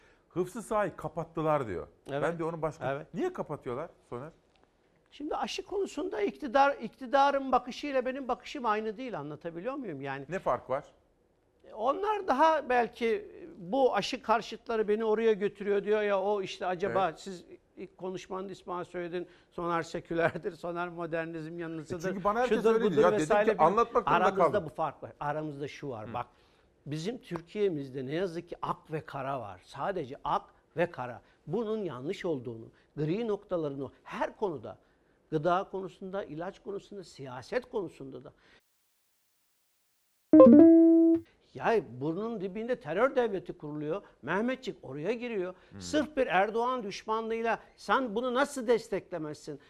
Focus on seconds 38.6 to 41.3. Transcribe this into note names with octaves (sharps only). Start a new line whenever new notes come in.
D#4
C5
A#3
D4
E4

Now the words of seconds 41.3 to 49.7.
Ya burnun dibinde terör devleti kuruluyor. Mehmetçik oraya giriyor. Sırf bir Erdoğan düşmanlığıyla sen bunu nasıl desteklemezsin?